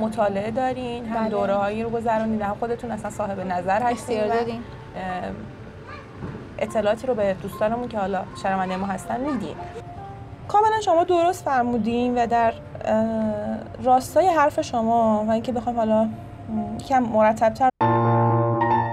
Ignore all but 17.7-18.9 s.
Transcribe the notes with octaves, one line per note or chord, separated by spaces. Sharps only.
A#2 A5
A#2
A#2
A#2
A#5
A5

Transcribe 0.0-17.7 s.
مطالعه دارین هم بله. دوره هایی رو گذرونید هم خودتون اصلا صاحب نظر هستین دارین اطلاعاتی رو به دوستانمون که حالا شرمنده ما هستن میدین. کاملا شما درست فرمودین و در راستای حرف شما و اینکه بخوام حالا یکم مرتبتر